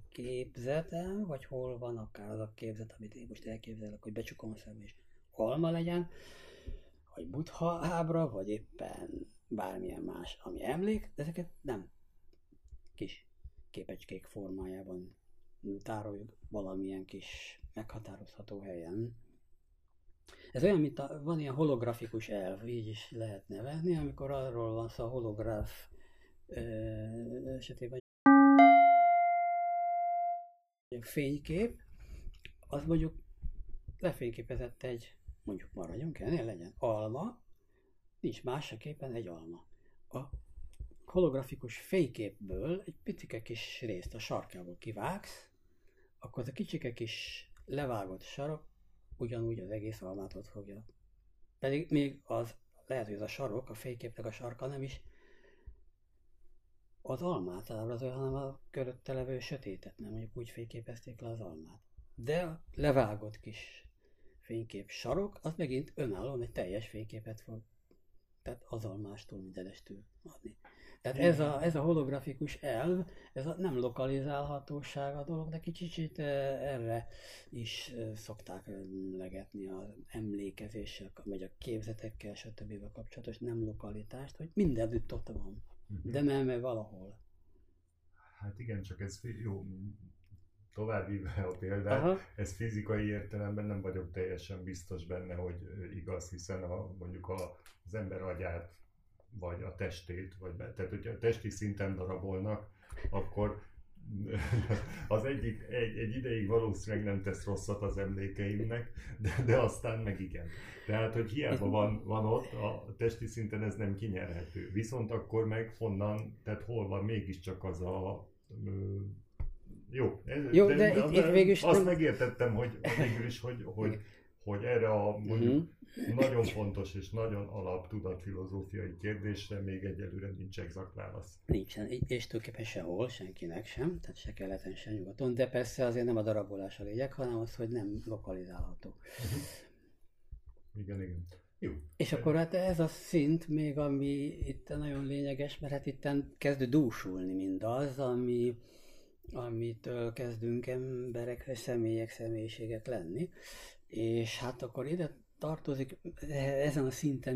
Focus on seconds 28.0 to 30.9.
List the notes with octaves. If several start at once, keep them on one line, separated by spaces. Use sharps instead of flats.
C#4
F5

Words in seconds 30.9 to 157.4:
hogy a fénykép, az mondjuk lefényképezett egy, mondjuk maradjunk ennél legyen, alma, nincs más a képen egy alma. A holografikus fényképből egy picike kis részt a sarkából kivágsz, akkor az a kicsike kis levágott sarok ugyanúgy az egész almát ott fogja. Pedig még az, lehet, hogy az a sarok, a fényképnek a sarka nem is az almát ábrázolja, hanem a körötte levő sötétet, nem mondjuk úgy fényképezték le az almát. De a levágott kis fénykép sarok, az megint önállóan egy teljes fényképet fog tehát az almástól mindenestől adni. Tehát ez a, ez a holografikus elv, ez a nem lokalizálhatóság a dolog, de kicsit erre is szokták emlegetni az emlékezéssel, vagy a képzetekkel, stb. kapcsolatos nem lokalitást, hogy mindenütt ott van, uh-huh. de nem valahol. Hát igen, csak ez jó, továbbvíve a példát, Aha. ez fizikai értelemben nem vagyok teljesen biztos benne, hogy igaz, hiszen ha mondjuk a, az ember agyát, vagy a testét, vagy be, tehát hogyha a testi szinten darabolnak, akkor az egyik egy, egy ideig valószínűleg nem tesz rosszat az emlékeimnek, de, de aztán meg igen. Tehát, hogy hiába van, van ott, a testi szinten ez nem kinyerhető. Viszont akkor meg honnan, tehát hol van mégiscsak az a jó, ez, Jó de, de itt, itt végül is azt nem... megértettem, hogy végül is, hogy, hogy, hogy erre a mondjuk uh-huh. nagyon fontos és nagyon alap tudatfilozófiai kérdésre még egyelőre nincs exakt válasz. Nincsen, és tulajdonképpen sehol, senkinek sem, tehát se keleten, se nyugaton, de persze azért nem a darabolás a lényeg, hanem az, hogy nem lokalizálható. Uh-huh. Igen, igen. Jó. És akkor hát ez a szint még, ami itt nagyon lényeges, mert hát itt kezdő dúsulni mindaz, ami, amitől kezdünk emberek, személyek, személyiségek lenni, és hát akkor ide tartozik, ezen a szinten